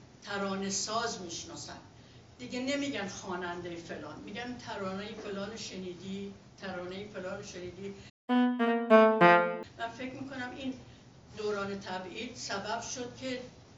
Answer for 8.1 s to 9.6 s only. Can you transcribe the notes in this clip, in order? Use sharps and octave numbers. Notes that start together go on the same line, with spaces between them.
B3
A#3
A3
F3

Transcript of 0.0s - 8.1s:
ترانه ساز می‌شناسن. دیگه نمیگن خواننده فلان میگن ترانه فلان شنیدی ترانه فلان شنیدی.